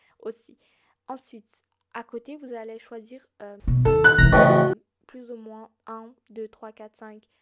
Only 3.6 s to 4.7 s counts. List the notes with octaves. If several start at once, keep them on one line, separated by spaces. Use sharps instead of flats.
B2
D#2 A4
F#6
C3 D#3 E3 G#3 A#5
F2 A2 C#3 E3 B4 D#5
F#4